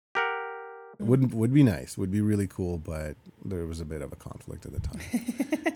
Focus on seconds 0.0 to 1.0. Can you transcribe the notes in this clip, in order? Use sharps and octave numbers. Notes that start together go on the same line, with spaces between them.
G4 A#4 F#5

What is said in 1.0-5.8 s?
Would would be nice. Would be really cool but there was a bit of a conflict at the time.